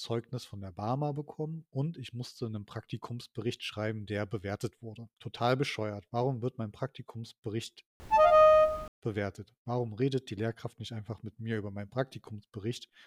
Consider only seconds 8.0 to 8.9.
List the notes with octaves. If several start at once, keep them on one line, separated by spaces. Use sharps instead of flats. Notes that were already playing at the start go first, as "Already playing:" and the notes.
A5
D#5
F5
D#5